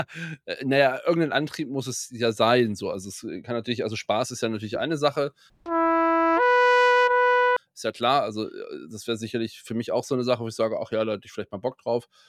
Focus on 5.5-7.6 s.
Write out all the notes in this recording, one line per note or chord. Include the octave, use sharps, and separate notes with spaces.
E4
B4
B4